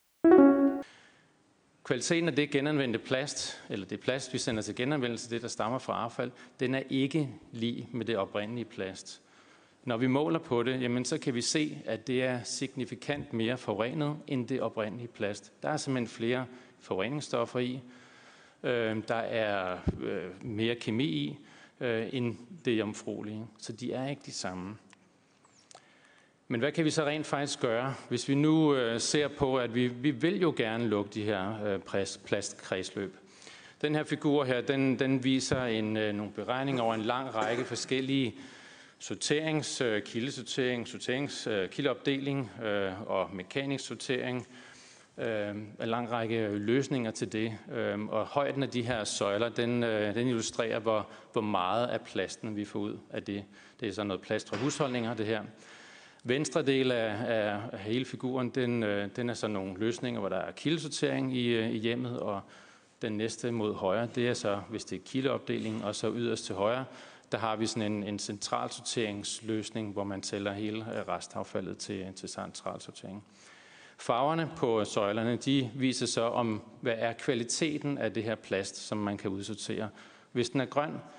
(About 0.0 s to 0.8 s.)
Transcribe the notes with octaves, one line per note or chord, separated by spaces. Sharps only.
E4
F#4
C#4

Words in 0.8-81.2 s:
Kvaliteten af det genanvendte plast, eller det plast, vi sender til genanvendelse, det der stammer fra affald, den er ikke lige med det oprindelige plast. Når vi måler på det, jamen, så kan vi se, at det er signifikant mere forurenet end det oprindelige plast. Der er simpelthen flere forureningsstoffer i. Øh, der er øh, mere kemi i øh, end det jomfruelige. Så de er ikke de samme. Men hvad kan vi så rent faktisk gøre, hvis vi nu øh, ser på, at vi, vi vil jo gerne lukke de her øh, plastkredsløb. Den her figur her, den, den viser en, øh, nogle beregninger over en lang række forskellige sorterings, øh, kildesortering, sorterings, øh, kildeopdeling øh, og mekanisk sortering. Øh, en lang række løsninger til det. Øh, og højden af de her søjler, den, øh, den illustrerer, hvor, hvor meget af plasten vi får ud af det. Det er så noget plast fra husholdninger, det her. Venstre del af, af hele figuren, den, øh, den er så nogle løsninger, hvor der er kildesortering i, øh, i hjemmet, og den næste mod højre, det er så, hvis det er kildeopdeling, og så yderst til højre, der har vi sådan en, en centralsorteringsløsning, hvor man tæller hele øh, restaffaldet til, til centralsortering. Farverne på søjlerne, de viser så om, hvad er kvaliteten af det her plast, som man kan udsortere. Hvis den er grøn,